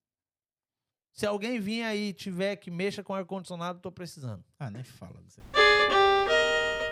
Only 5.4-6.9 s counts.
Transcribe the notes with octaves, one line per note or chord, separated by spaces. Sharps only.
G#4 D5
G4
A#4 D#5